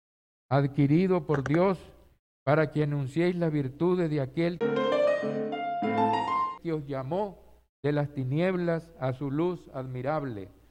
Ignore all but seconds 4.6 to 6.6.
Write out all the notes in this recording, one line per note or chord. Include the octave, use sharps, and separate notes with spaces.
D3 A3 C4 A#4
C5
D5
D#5
D3 A3 C4
F5
A2 A3 C4 F5
A5
A#5
C6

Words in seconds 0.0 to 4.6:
adquirido por Dios, para que anunciéis las virtudes de aquel